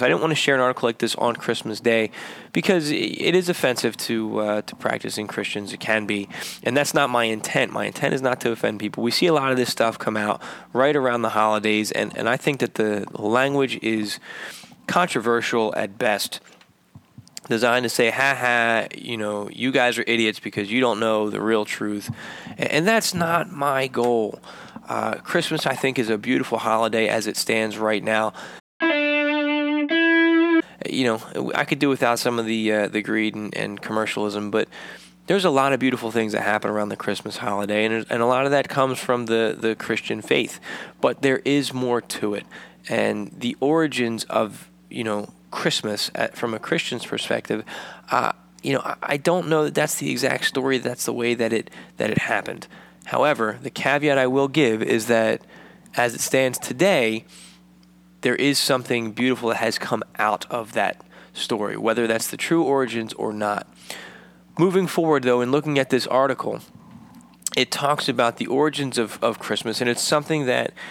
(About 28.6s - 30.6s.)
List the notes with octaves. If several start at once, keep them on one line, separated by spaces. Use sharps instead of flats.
E4
D4
E4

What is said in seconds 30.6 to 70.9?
You know, I could do without some of the uh, the greed and, and, commercialism, but there's a lot of beautiful things that happen around the Christmas holiday, and, and a lot of that comes from the, the Christian faith. But there is more to it, and the origins of you know Christmas at, from a Christian's perspective. Uh, you know, I don't know that that's the exact story. That's the way that it that it happened. However, the caveat I will give is that as it stands today, there is something beautiful that has come out of that story, whether that's the true origins or not. moving forward, though, in looking at this article, it talks about the origins of, of Christmas, and it's something that,